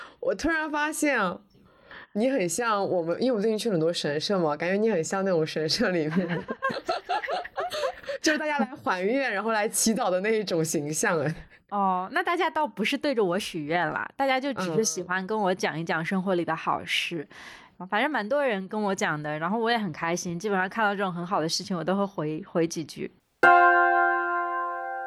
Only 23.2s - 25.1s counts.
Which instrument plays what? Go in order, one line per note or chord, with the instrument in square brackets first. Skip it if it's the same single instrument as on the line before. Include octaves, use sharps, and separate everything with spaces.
[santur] F4 C5 F5 G5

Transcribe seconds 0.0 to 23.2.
我突然发现。你很像我们，因为我最近去很多神社嘛，感觉你很像那种神社里面，就是大家来还愿，然后来祈祷的那一种形象哎。哦，那大家倒不是对着我许愿啦，大家就只是喜欢跟我讲一讲生活里的好事，反正蛮多人跟我讲的，然后我也很开心，基本上看到这种很好的事情，我都会回回几句。